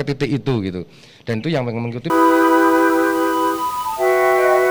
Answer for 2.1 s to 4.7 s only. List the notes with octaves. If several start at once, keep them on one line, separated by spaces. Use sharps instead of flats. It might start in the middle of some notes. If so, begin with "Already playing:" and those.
Already playing: E4 G4 B4 B5 D#6
E6
D#6
C6
B5 D#6
B5
A5
F#4 B4 E5 G5
D#5
E5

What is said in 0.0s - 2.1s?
titik itu gitu. Dan itu yang mengikuti